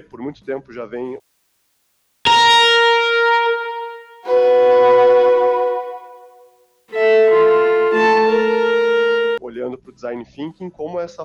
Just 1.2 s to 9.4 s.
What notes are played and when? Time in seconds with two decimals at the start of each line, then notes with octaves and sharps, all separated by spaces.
2.27 A#4
4.26 F#4 B4
6.91 A4 E5
7.30 F4 A4
7.94 A3 A5
8.28 A#4